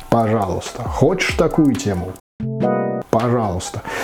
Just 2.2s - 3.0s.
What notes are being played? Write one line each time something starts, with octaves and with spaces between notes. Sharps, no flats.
C3 A3
G3 A#3 F4 B4 D#5 F#5